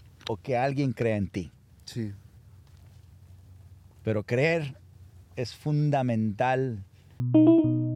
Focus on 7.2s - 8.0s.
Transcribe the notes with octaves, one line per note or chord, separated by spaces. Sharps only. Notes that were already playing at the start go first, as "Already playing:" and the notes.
Already playing: B2
D#4
E4
D#4
B2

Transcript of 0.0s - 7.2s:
o que alguien crea en ti. sí, Pero creer es fundamental